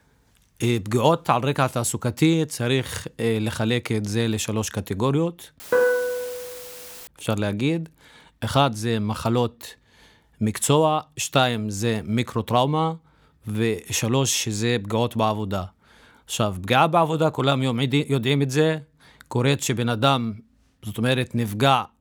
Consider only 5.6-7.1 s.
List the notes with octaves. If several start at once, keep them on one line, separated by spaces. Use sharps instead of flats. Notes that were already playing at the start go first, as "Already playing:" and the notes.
B4